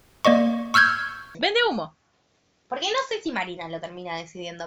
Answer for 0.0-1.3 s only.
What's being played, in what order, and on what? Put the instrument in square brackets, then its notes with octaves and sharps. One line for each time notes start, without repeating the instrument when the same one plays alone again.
[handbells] A#3 D5 D#5 C#6
C#6 E6 F6 G6 G#6